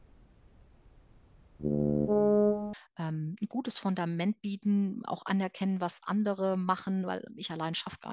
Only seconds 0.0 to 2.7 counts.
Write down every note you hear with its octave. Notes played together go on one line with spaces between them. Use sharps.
D2
G#3